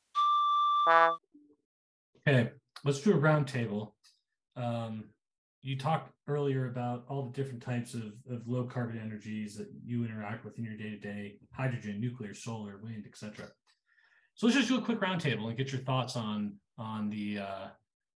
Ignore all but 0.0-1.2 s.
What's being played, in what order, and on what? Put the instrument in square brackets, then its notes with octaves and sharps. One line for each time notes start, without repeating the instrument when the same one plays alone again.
[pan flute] D6
[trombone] E3